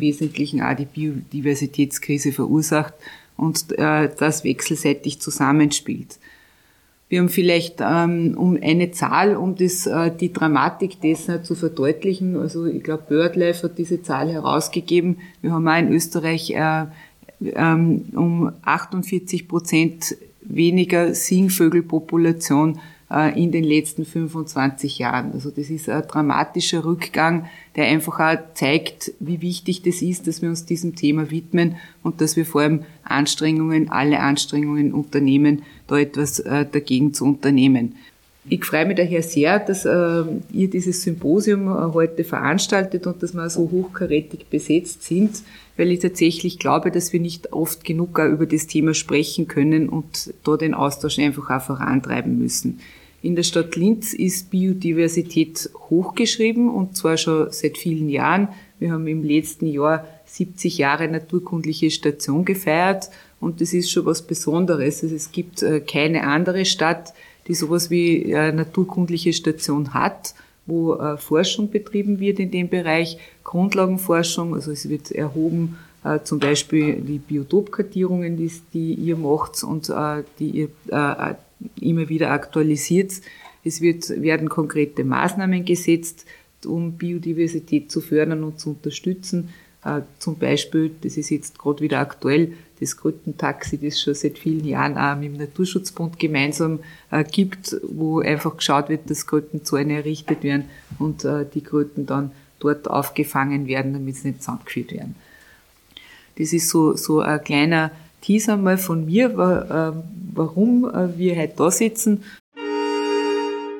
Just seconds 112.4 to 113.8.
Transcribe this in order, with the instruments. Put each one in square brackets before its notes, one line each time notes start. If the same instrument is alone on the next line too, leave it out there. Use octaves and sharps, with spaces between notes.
[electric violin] D4 G#4 [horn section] A#4 A#5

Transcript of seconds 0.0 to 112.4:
Wesentlichen auch die Biodiversitätskrise verursacht und äh, das wechselseitig zusammenspielt. Wir haben vielleicht ähm, um eine Zahl, um das, äh, die Dramatik dessen zu verdeutlichen. Also ich glaube, BirdLife hat diese Zahl herausgegeben. Wir haben auch in Österreich äh, ähm, um 48 Prozent weniger Singvögelpopulation in den letzten 25 Jahren. Also das ist ein dramatischer Rückgang, der einfach auch zeigt, wie wichtig das ist, dass wir uns diesem Thema widmen und dass wir vor allem Anstrengungen, alle Anstrengungen unternehmen, da etwas äh, dagegen zu unternehmen. Ich freue mich daher sehr, dass äh, ihr dieses Symposium äh, heute veranstaltet und dass wir so hochkarätig besetzt sind, weil ich tatsächlich glaube, dass wir nicht oft genug über das Thema sprechen können und da den Austausch einfach auch vorantreiben müssen. In der Stadt Linz ist Biodiversität hochgeschrieben und zwar schon seit vielen Jahren. Wir haben im letzten Jahr 70 Jahre naturkundliche Station gefeiert und das ist schon was Besonderes. Also es gibt äh, keine andere Stadt, die sowas wie eine naturkundliche Station hat, wo äh, Forschung betrieben wird in dem Bereich, Grundlagenforschung, also es wird erhoben, äh, zum Beispiel die Biotopkartierungen, die ihr macht und die ihr immer wieder aktualisiert. Es wird, werden konkrete Maßnahmen gesetzt, um Biodiversität zu fördern und zu unterstützen. Äh, zum Beispiel, das ist jetzt gerade wieder aktuell, das Krötentaxi, das schon seit vielen Jahren auch mit dem Naturschutzbund gemeinsam äh, gibt, wo einfach geschaut wird, dass Krötenzäune errichtet werden und äh, die Kröten dann dort aufgefangen werden, damit sie nicht zusammengeführt werden. Das ist so, so ein kleiner Teaser mal von mir, ähm, warum äh, wir heute da sitzen